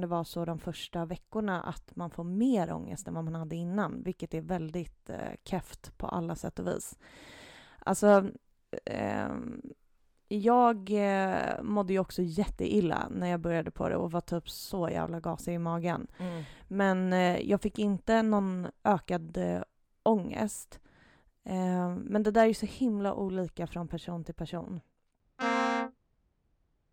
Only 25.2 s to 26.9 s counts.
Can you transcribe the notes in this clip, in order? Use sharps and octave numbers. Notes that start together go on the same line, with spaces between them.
A#3 C4